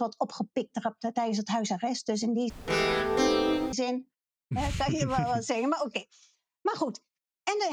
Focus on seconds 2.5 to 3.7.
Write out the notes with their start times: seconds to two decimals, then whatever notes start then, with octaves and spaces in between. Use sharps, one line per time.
2.68 E3 G#3 A3 B3 G4 A4
3.17 C4 D#4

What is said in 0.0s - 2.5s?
wat opgepikt tijdens het huisarrest. Dus in die